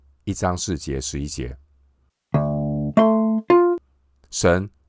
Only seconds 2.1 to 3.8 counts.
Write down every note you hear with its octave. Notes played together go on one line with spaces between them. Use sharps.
D2
A3 C6
F4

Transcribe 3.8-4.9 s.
神